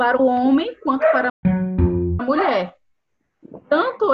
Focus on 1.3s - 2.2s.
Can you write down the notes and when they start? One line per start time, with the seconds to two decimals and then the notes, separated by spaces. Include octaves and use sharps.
1.45 F#3
1.78 F2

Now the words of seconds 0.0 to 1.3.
para o homem quanto para